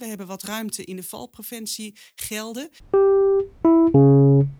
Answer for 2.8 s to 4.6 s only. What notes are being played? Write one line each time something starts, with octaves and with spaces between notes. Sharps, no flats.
G4
E4
C#3